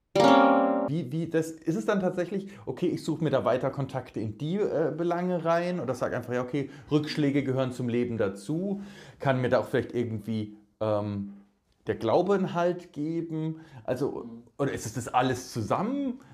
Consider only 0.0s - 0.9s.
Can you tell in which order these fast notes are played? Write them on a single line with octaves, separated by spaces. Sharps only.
G3 A#3 C#4 C4